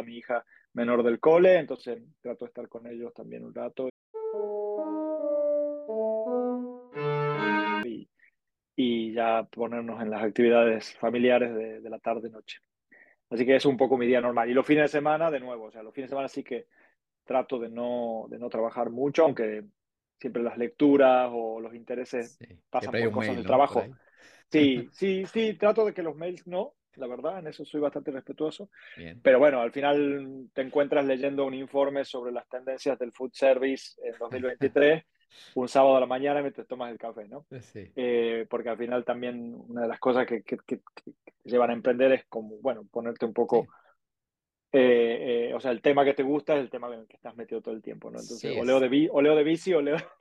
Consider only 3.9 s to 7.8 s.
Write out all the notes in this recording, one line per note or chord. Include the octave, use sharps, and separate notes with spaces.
A4
G#3
D#4
D4
A3
B3
D3 A4
G#3 D#4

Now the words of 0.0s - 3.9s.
a mi hija menor del cole, entonces trato de estar con ellos también un rato